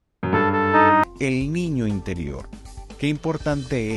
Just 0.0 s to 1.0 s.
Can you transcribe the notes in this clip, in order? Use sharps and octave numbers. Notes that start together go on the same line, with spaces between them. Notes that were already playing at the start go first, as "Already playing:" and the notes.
F#2
G2 A4
A4
D#4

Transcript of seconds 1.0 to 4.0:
el niño interior. Qué importante